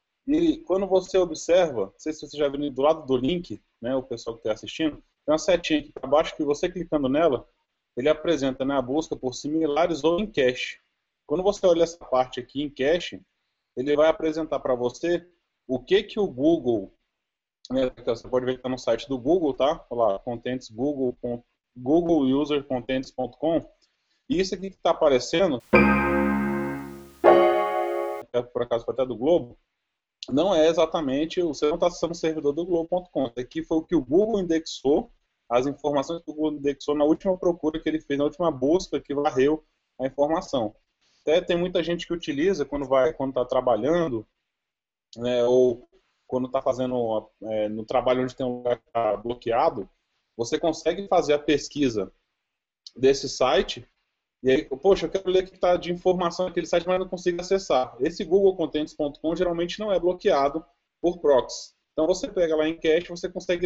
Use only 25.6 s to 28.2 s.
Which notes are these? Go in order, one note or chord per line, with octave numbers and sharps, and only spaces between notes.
C#2 C5 D#6 D7 D#7
F4 G#4 C#5 D#5 F#5